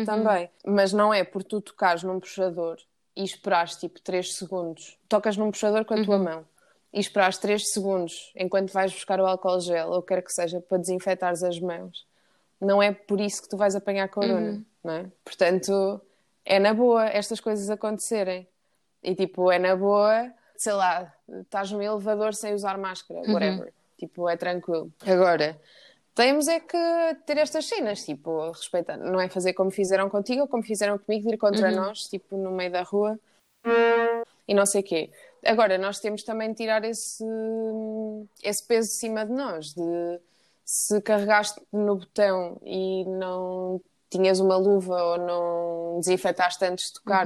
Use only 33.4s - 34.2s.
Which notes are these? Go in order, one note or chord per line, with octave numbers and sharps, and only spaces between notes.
A#3